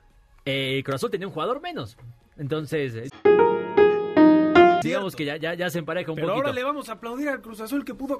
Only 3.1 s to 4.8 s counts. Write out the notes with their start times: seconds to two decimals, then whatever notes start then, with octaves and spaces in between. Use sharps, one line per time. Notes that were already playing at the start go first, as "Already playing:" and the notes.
3.25 G#4
3.39 A#4
3.77 G#4
4.17 D#4
4.55 F4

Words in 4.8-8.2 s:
digamos que ya, ya, ya se empareja un Pero poquito. ahora le vamos a aplaudir al Cruz Azul que pudo